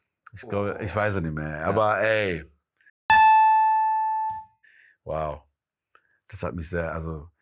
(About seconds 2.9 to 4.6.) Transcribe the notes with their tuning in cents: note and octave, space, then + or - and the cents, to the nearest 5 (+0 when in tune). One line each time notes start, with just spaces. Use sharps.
A5 -10